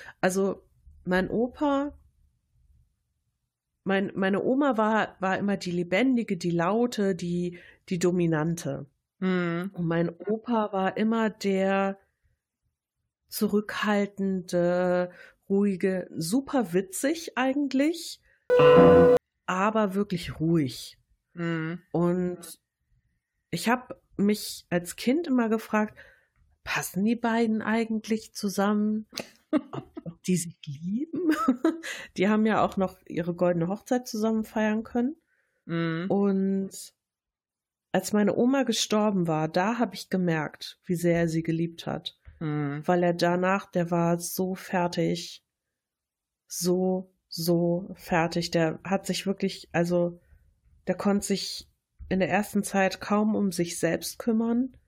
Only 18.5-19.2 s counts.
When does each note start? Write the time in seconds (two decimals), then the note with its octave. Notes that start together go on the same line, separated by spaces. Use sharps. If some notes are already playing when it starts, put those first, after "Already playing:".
Already playing: B4
18.59 D3
18.77 F2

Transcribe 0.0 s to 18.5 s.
Also mein Opa, mein, meine Oma war, war immer die lebendige, die laute, die, die dominante. Mhm. Und mein Opa war immer der zurückhaltende, ruhige, super witzig eigentlich,